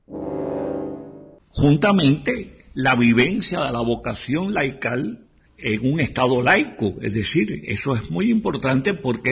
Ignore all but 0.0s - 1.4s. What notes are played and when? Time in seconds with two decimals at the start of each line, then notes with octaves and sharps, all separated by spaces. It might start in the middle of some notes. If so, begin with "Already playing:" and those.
0.10 D2 G2 E3 C#4 D#4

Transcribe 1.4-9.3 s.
juntamente la vivencia de la vocación laical en un Estado laico. Es decir, eso es muy importante porque